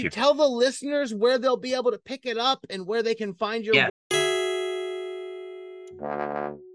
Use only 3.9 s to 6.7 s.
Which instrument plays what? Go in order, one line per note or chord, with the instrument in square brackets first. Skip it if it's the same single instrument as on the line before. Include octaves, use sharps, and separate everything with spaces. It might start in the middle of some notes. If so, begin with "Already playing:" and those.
[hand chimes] F#4 [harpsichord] G#4 E5
[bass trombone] D2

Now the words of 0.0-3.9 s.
you, you, tell the listeners where they'll be able to pick it up and where they can find your yeah.